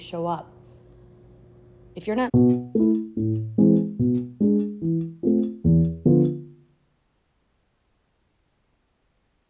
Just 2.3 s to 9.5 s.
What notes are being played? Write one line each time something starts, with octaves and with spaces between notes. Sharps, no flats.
B2
A3 E4
A2
E3 G#3 C4
B2
G#3 D4 G#4
E3
A3 C4 F4
E2
D3 F3 B3 F4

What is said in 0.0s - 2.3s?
show up? If you're not